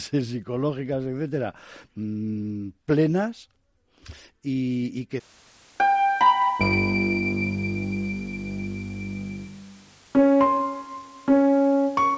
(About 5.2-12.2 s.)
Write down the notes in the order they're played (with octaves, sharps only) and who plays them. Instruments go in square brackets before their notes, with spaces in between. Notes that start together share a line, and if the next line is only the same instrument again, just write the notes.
[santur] G5
A#5 B5
[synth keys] G1 D7
[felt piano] C#4
C6
C#4
C#6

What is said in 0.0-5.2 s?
psicológicas, etcétera, mm, plenas y que